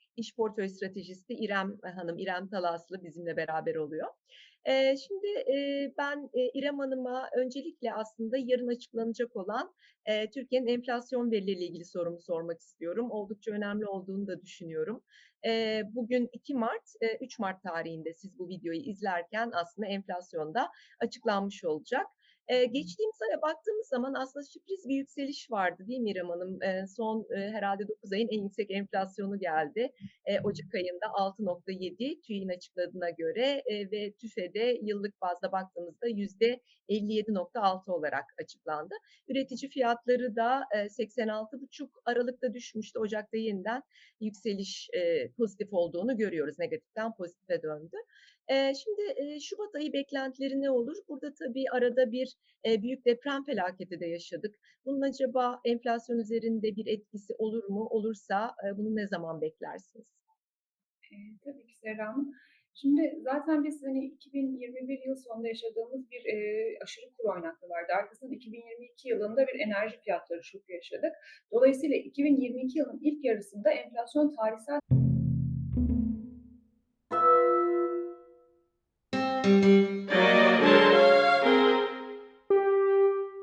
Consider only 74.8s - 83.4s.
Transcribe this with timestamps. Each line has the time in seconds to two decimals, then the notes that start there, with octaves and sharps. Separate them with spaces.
74.91 E1 C3 E3 A3
75.73 D1 B3
75.89 A3 B3
77.11 F4 B4 E5
79.13 C4
79.44 G3
79.63 G3
80.12 F#3 G3 A#3 D5 D#5
80.60 D3 F#3 G#3 A#4 A5 C6
80.93 C#5 F5
81.42 C4 G#4 A#4
82.50 G4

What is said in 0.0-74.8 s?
İş Portföy Stratejisti İrem Hanım, İrem Talaslı bizimle beraber oluyor. Eee, şimdi eee, ben İrem Hanım'a öncelikle aslında yarın açıklanacak olan Türkiye'nin enflasyon verileriyle ilgili sorumu sormak istiyorum. Oldukça önemli olduğunu da düşünüyorum. Bugün 2 Mart, eee, 3 Mart tarihinde siz bu videoyu izlerken aslında enflasyonda açıklanmış olacak. Eee, geçtiğimiz aya baktığımız zaman aslında sürpriz bir yükseliş vardı değil mi İrem Hanım? Eee, son eee, herhalde 9 ayın en yüksek enflasyonu geldi. Eee, Ocak ayında 6.7 TÜİ'nin açıkladığına göre eee, ve TÜFE'de yıllık bazda baktığımızda %57.6 olarak açıklandı. Üretici fiyatları da eee, 86.5 Aralık'ta düşmüştü. Ocak'ta yeniden yükseliş eee, pozitif olduğunu görüyoruz. Negatiften pozitife döndü. Eee, şimdi eee, Şubat ayı beklentileri ne olur? Burada tabii arada bir eee, büyük deprem felaketi de yaşadık. Bunun acaba enflasyon üzerinde bir etkisi olur mu? Olursa eee, bunu ne zaman beklersiniz? Eee, tabii ki Hanım. Şimdi zaten biz hani 2021 yıl sonunda yaşadığımız bir eee, aşırı kur oynaklığı vardı. Arkasından 2022 yılında bir enerji fiyatları şoku yaşadık. Dolayısıyla 2022 yılın ilk yarısında enflasyon tarihsel